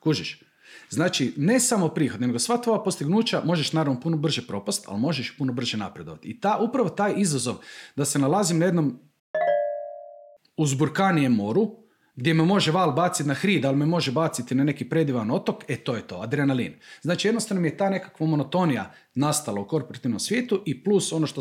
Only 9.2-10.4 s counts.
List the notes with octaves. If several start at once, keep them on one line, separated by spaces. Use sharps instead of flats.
D#5
F5
D5